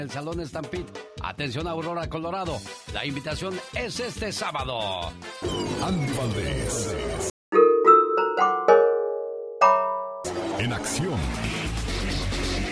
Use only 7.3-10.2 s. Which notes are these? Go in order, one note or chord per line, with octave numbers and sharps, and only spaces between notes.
D#4 F4 G4 A4 A#4
F4 F#4 A4 E6
C5 A#5
C5 F#5 G5 C6 D6
G#4 A#4 C5 C#5 D#5 G#5
C#5 E5 G5 A#5 B5 D6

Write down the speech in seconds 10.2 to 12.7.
en acción.